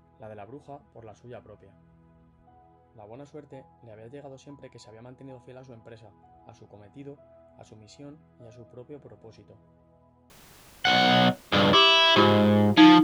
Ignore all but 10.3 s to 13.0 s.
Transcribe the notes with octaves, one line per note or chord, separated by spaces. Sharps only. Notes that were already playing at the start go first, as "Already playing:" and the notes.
B1 F#5
C#2 G2
E4 G4 D6
G#2 F4 G4
F3 D#4